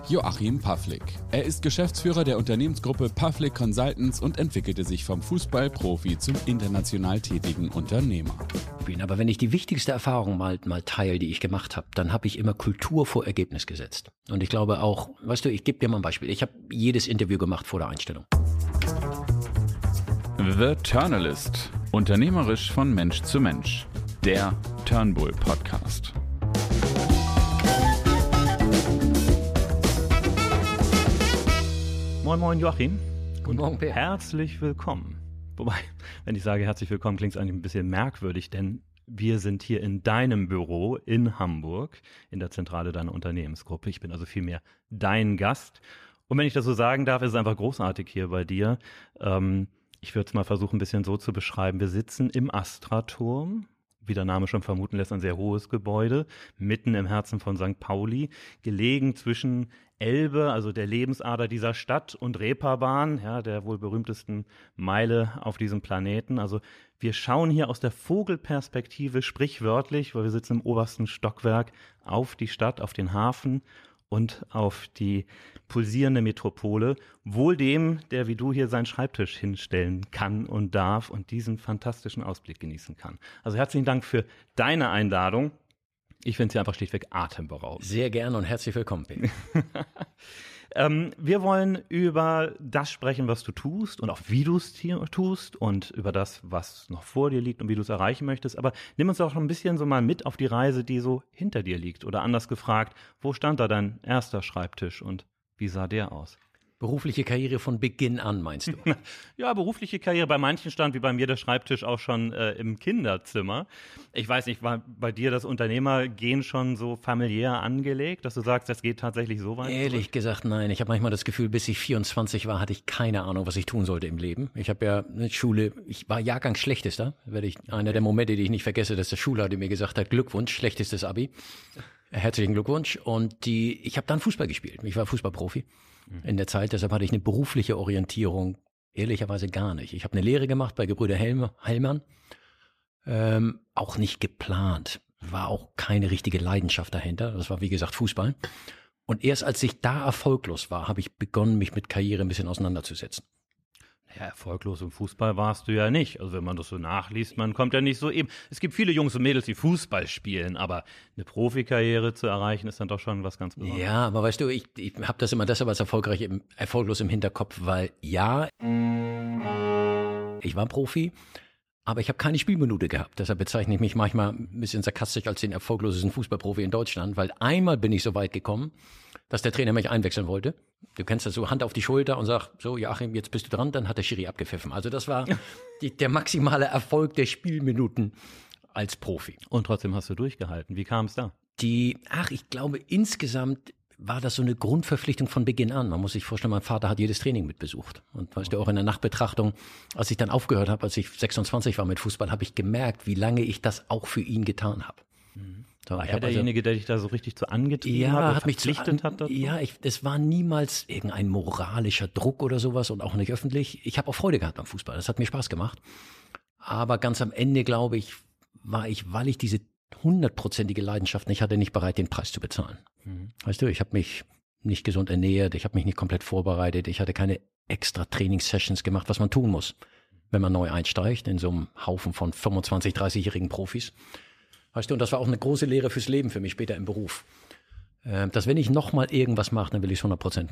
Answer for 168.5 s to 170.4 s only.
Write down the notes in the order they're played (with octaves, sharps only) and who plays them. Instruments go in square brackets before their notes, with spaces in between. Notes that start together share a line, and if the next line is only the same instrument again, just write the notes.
[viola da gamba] A#2 A#3
G#2 G#3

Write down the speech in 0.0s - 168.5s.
Joachim Pavlik. Er ist Geschäftsführer der Unternehmensgruppe Pavlik Consultants und entwickelte sich vom Fußballprofi zum international tätigen Unternehmer. Aber wenn ich die wichtigste Erfahrung mal, mal teile, die ich gemacht habe, dann habe ich immer Kultur vor Ergebnis gesetzt. Und ich glaube auch, weißt du, ich gebe dir mal ein Beispiel. Ich habe jedes Interview gemacht vor der Einstellung. The Turnalist. Unternehmerisch von Mensch zu Mensch. Der Turnbull Podcast. Moin Moin Joachim. Guten Morgen, Per. Herzlich willkommen. Wobei, wenn ich sage herzlich willkommen, klingt es eigentlich ein bisschen merkwürdig, denn wir sind hier in deinem Büro in Hamburg, in der Zentrale deiner Unternehmensgruppe. Ich bin also vielmehr dein Gast. Und wenn ich das so sagen darf, ist es einfach großartig hier bei dir. Ähm, ich würde es mal versuchen, ein bisschen so zu beschreiben. Wir sitzen im Astra-Turm wie der Name schon vermuten lässt, ein sehr hohes Gebäude, mitten im Herzen von St. Pauli, gelegen zwischen Elbe, also der Lebensader dieser Stadt, und Reeperbahn, ja, der wohl berühmtesten Meile auf diesem Planeten. Also wir schauen hier aus der Vogelperspektive sprichwörtlich, weil wir sitzen im obersten Stockwerk, auf die Stadt, auf den Hafen und auf die pulsierende Metropole, wohl dem, der wie du hier seinen Schreibtisch hinstellen kann und darf und diesen fantastischen Ausblick genießen kann. Also herzlichen Dank für deine Einladung. Ich finde sie einfach schlichtweg atemberaubend. Sehr gerne und herzlich willkommen. Ähm, wir wollen über das sprechen, was du tust und auch wie du es tust und über das, was noch vor dir liegt und wie du es erreichen möchtest. Aber nimm uns auch ein bisschen so mal mit auf die Reise, die so hinter dir liegt. Oder anders gefragt, wo stand da dein erster Schreibtisch und wie sah der aus? Berufliche Karriere von Beginn an, meinst du? ja, berufliche Karriere. Bei manchen stand wie bei mir der Schreibtisch auch schon äh, im Kinderzimmer. Ich weiß nicht, war bei dir das Unternehmergehen schon so familiär angelegt, dass du sagst, das geht tatsächlich so weit? Ehrlich zurück? gesagt, nein. Ich habe manchmal das Gefühl, bis ich 24 war, hatte ich keine Ahnung, was ich tun sollte im Leben. Ich habe ja eine Schule, ich war Jahrgang schlechtester. Werde ich einer der Momente, die ich nicht vergesse, dass der Schulleiter mir gesagt hat, Glückwunsch, schlechtestes Abi. Herzlichen Glückwunsch. Und die, ich habe dann Fußball gespielt. Ich war Fußballprofi. In der Zeit. Deshalb hatte ich eine berufliche Orientierung ehrlicherweise gar nicht. Ich habe eine Lehre gemacht bei Gebrüder Helm, Hellmann. Ähm, auch nicht geplant. War auch keine richtige Leidenschaft dahinter. Das war wie gesagt Fußball. Und erst als ich da erfolglos war, habe ich begonnen, mich mit Karriere ein bisschen auseinanderzusetzen. Ja, erfolglos im Fußball warst du ja nicht. Also wenn man das so nachliest, man kommt ja nicht so eben. Es gibt viele Jungs und Mädels, die Fußball spielen, aber eine Profikarriere zu erreichen, ist dann doch schon was ganz Besonderes. Ja, aber weißt du, ich, ich habe das immer deshalb als erfolgreich, im, erfolglos im Hinterkopf, weil ja,